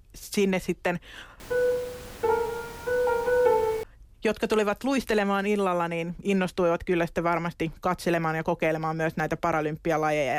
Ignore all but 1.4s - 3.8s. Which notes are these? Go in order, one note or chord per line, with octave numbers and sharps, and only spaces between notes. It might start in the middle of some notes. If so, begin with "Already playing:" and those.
B4
A4
A#4
B4
A#4
B4
A4